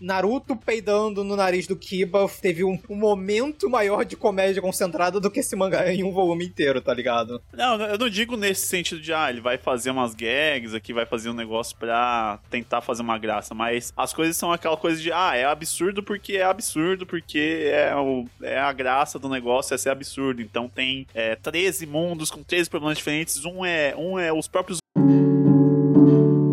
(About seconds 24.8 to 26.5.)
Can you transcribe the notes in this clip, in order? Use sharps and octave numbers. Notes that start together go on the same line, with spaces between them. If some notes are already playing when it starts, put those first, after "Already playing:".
D3 F#3 C#4
D3 F#3 C#4
D3 F#3 A3 D4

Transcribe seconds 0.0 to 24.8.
Naruto peidando no nariz do Kiba teve um, um momento maior de comédia concentrada do que esse mangá em um volume inteiro, tá ligado? Não, eu não digo nesse sentido de, ah, ele vai fazer umas gags gags, aqui vai fazer um negócio pra tentar fazer uma graça, mas as coisas são aquela coisa de, ah, é absurdo porque é absurdo, porque é, o, é a graça do negócio é ser absurdo. Então tem é, 13 mundos com 13 problemas diferentes, um é, um é os próprios